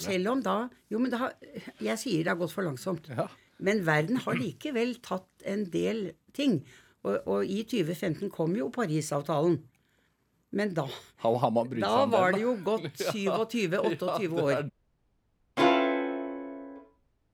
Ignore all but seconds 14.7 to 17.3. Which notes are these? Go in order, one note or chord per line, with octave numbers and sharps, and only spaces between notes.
C4 C#4 E4 F4 A4 B4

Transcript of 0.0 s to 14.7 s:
Så selv om da Jo, men har, jeg sier det har gått for langsomt. Ja. Men verden har likevel tatt en del ting. Og, og i 2015 kom jo Parisavtalen. Men da, da var det jo gått 27-28 år.